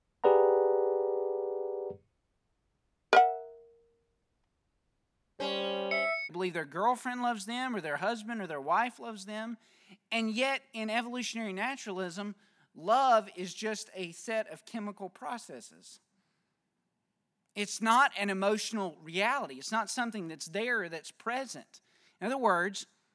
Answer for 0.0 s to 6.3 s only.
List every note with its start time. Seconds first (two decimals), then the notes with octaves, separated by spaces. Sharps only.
0.24 G4 G#4 B4 D5 F#5 A#5
3.13 A#4 E5 F#5
5.40 G3 C#4 C5
5.91 E5 C#7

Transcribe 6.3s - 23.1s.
believe their girlfriend loves them, or their husband or their wife loves them. And yet, in evolutionary naturalism, love is just a set of chemical processes. It's not an emotional reality, it's not something that's there that's present. In other words,